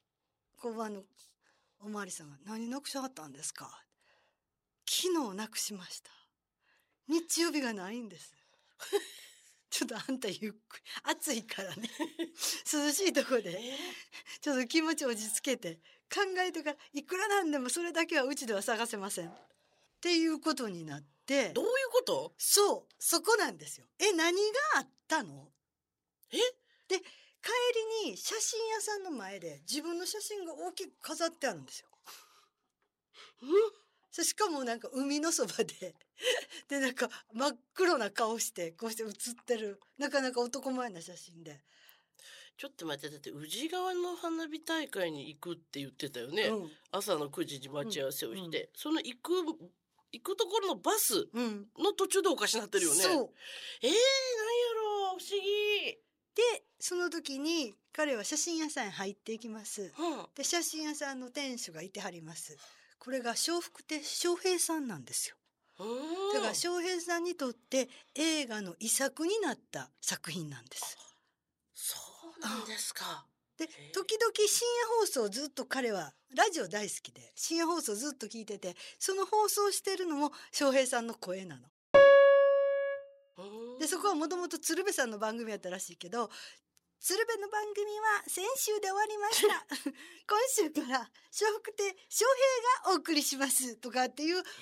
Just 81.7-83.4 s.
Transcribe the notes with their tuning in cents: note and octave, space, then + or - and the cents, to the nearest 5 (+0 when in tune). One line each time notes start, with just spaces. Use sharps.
C#5 +5